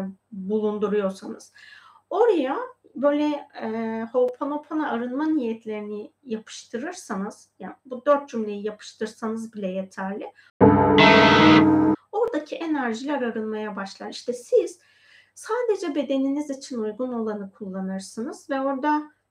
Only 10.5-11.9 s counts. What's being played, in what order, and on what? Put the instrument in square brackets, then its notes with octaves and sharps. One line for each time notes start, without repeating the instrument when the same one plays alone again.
[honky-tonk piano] C#2 G2 A4
[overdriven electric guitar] D#3 A3 [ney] E5
[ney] D#4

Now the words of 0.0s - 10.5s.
bulunduruyorsanız. Oraya böyle e, Ho'oponopono arınma niyetlerini yapıştırırsanız yani bu dört cümleyi yapıştırsanız bile yeterli